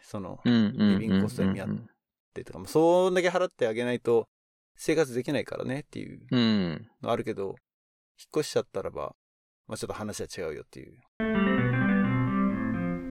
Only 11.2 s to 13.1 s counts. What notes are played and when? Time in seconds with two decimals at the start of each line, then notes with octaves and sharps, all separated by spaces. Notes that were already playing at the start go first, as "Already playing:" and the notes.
Already playing: A3
11.35 G3
11.47 C4
11.58 B2 B3
11.73 C4
11.81 G3
11.89 B3
12.04 B2 C4
12.27 G3
12.51 A2
12.74 F3